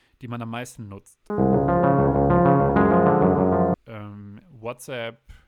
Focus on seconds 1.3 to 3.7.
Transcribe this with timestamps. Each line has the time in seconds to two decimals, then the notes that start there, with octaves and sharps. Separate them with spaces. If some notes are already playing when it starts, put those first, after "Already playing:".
Already playing: G#3
1.38 C2
1.53 C#2
1.68 F3
1.83 C#3
1.99 C#2
2.15 C#2
2.30 F3
2.45 C#3
2.60 C#2
2.76 F#2 G#3
2.91 F3
3.06 D3
3.21 F#2
3.38 F#2
3.52 F3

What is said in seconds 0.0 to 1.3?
die man am meisten nutzt.